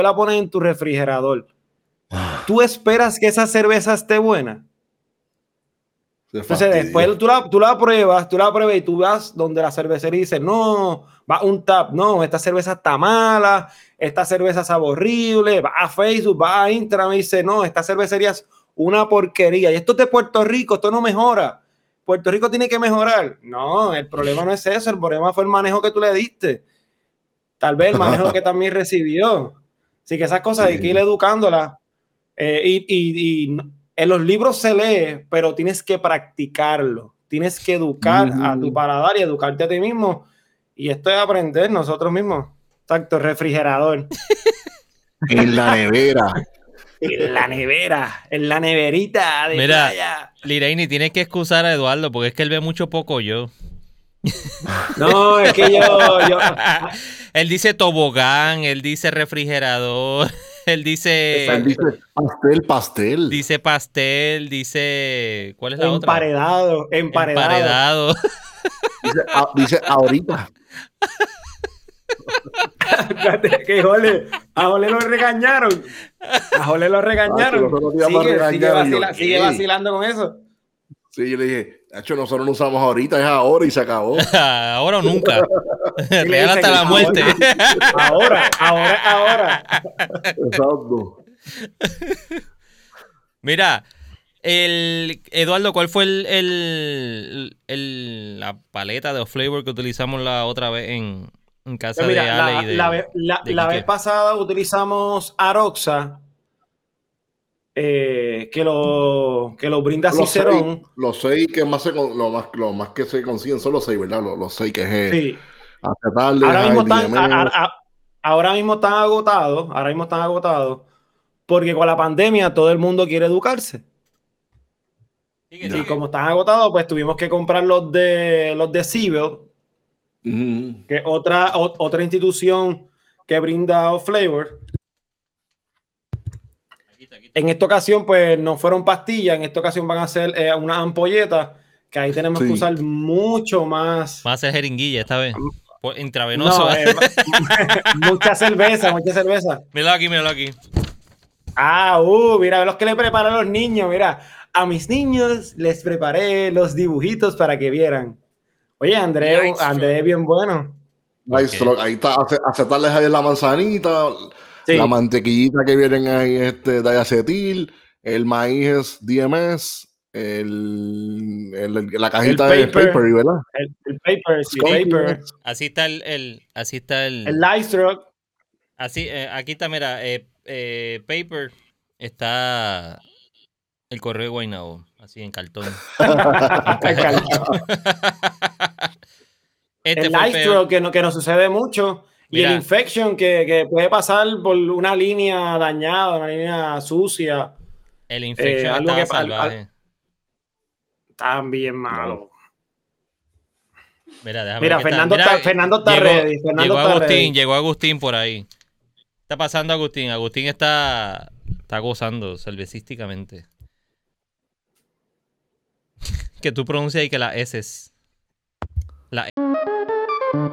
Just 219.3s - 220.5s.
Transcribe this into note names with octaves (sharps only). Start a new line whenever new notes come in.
C#4
D#5
G#4
A4
D6
C5
D3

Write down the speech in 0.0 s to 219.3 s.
la pones en tu refrigerador. Ah. ¿Tú esperas que esa cerveza esté buena? Entonces después tú la, tú la pruebas, tú la pruebas y tú vas donde la cervecería dice, no, va un tap, no, esta cerveza está mala, esta cerveza es horrible, va a Facebook, va a Instagram y dice, no, esta cervecería es una porquería. Y esto es de Puerto Rico, esto no mejora. Puerto Rico tiene que mejorar. No, el problema no es eso, el problema fue el manejo que tú le diste. Tal vez el manejo que también recibió. Así que esas cosas hay que ir educándolas. Eh, y, y, en los libros se lee, pero tienes que practicarlo. Tienes que educar a tu paladar y educarte a ti mismo. Y esto es aprender nosotros mismos. Exacto, refrigerador. en la nevera. En la nevera, en la neverita de Mira, Liraini, tienes que excusar a Eduardo porque es que él ve mucho poco yo. No, es que yo, yo... él dice tobogán, él dice refrigerador, él dice... Él dice pastel, pastel. Dice pastel, dice... ¿Cuál es la emparedado, otra? Emparedado. Emparedado. Dice, dice ahorita. que Jole, a Jole lo regañaron. A Jole lo regañaron. sigue, vacilando con eso. Sí, yo le dije, hecho, nosotros no usamos ahorita, es ahora y se acabó. ahora o nunca. Real hasta la muerte. ahora, ahora, ahora. Exacto. Mira, el, Eduardo, ¿cuál fue el, el, la paleta de flavor que utilizamos la otra vez en, casa pues de Ale y de, la, vez pasada utilizamos Aroxa, eh, que, lo, que lo brinda Cicerón. Los seis que más, se, lo, más, lo más que se consiguen son los seis, ¿verdad? Los, seis que es sí. ahora, mismo están, ahora mismo están agotados, ahora mismo están agotados, porque con la pandemia todo el mundo quiere educarse. Y como están agotados, pues tuvimos que comprar los de los de Cibel, que es otra, otra institución que brinda flavor. En esta ocasión, pues no fueron pastillas, en esta ocasión van a ser eh, una ampolleta, que ahí tenemos que usar mucho más. Va a ser jeringuilla esta vez. Intravenoso. Eh, mucha cerveza, mucha cerveza. Míralo aquí, míralo aquí. Ah, uh, mira, los que le preparan a los niños, mira a mis niños les preparé los dibujitos para que vieran. Oye, André, André es bien bueno. Ahí está, aceptarles ahí la manzanita, la mantequillita que vienen ahí este, de acetil, el maíz es DMS, el, la cajita de paper, ¿verdad? El, paper, sí, paper. Así está el, el así está el. El Lightstroke. Así, eh, aquí está, mira, eh, eh, paper está el correo de Guaynabo, así en cartón. este el Nitro, que, no, que nos sucede mucho. Y el Infection, que, que, puede pasar por una línea dañada, una línea sucia. El Infection eh, está salvaje. También malo. Mira, Mira Fernando, está, Fernando está llegó, ready. Fernando llegó Agustín, llegó Agustín por ahí. está pasando Agustín? Agustín está, está gozando cervecísticamente que tú pronuncias y que las S. Las